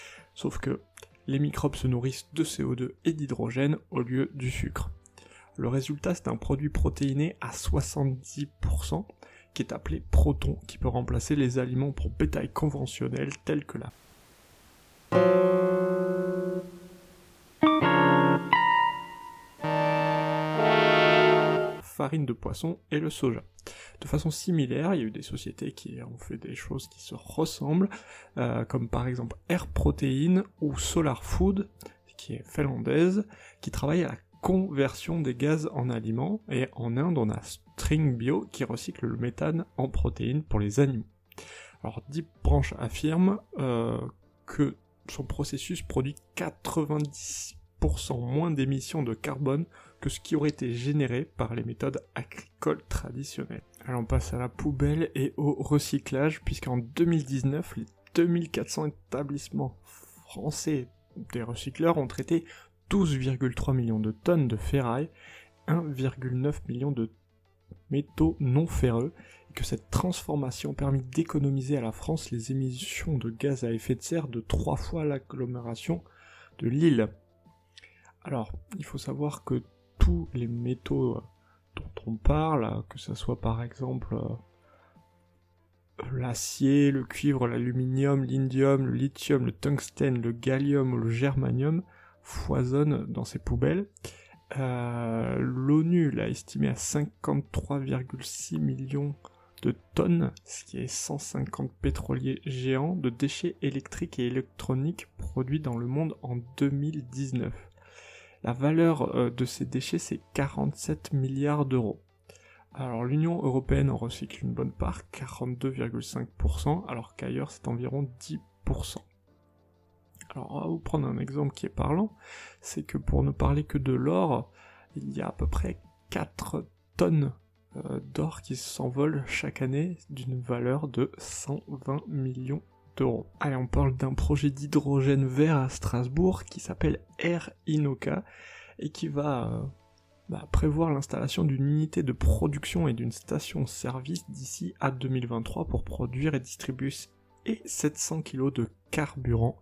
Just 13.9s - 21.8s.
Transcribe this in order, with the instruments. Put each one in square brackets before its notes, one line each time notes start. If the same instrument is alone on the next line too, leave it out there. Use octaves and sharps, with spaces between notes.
[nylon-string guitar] F3 F#3
[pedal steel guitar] D#4 D6
C#3 F3 D4 A#4 C#5
A#5 B5
[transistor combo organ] D#3 [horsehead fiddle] D5 A5
[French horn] A3 [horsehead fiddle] F4 F5 [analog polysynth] F#4 G#4 D#5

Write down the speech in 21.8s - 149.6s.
farine de poisson et le soja. De façon similaire, il y a eu des sociétés qui ont fait des choses qui se ressemblent, euh, comme par exemple Air Protein ou Solar Food, qui est finlandaise, qui travaille à la conversion des gaz en aliments, et en Inde on a String Bio qui recycle le méthane en protéines pour les animaux. Alors Deep Branch affirme euh, que son processus produit 90% moins d'émissions de carbone que ce qui aurait été généré par les méthodes agricoles traditionnelles. Alors on passe à la poubelle et au recyclage, puisqu'en 2019, les 2400 établissements français des recycleurs ont traité 12,3 millions de tonnes de ferraille, 1,9 million de métaux non ferreux, que cette transformation a permis d'économiser à la France les émissions de gaz à effet de serre de trois fois l'agglomération de Lille. Alors, il faut savoir que tous les métaux dont on parle, que ce soit par exemple euh, l'acier, le cuivre, l'aluminium, l'indium, le lithium, le tungstène, le gallium ou le germanium, foisonnent dans ces poubelles. Euh, L'ONU l'a estimé à 53,6 millions de tonnes, ce qui est 150 pétroliers géants de déchets électriques et électroniques produits dans le monde en 2019. La valeur euh, de ces déchets, c'est 47 milliards d'euros. Alors l'Union européenne en recycle une bonne part, 42,5%, alors qu'ailleurs c'est environ 10%. Alors on va vous prendre un exemple qui est parlant, c'est que pour ne parler que de l'or, il y a à peu près 4 tonnes d'or qui s'envolent chaque année d'une valeur de 120 millions d'euros. Allez, on parle d'un projet d'hydrogène vert à Strasbourg qui s'appelle Air Inoca et qui va euh, bah, prévoir l'installation d'une unité de production et d'une station-service d'ici à 2023 pour produire et distribuer et 700 kg de carburant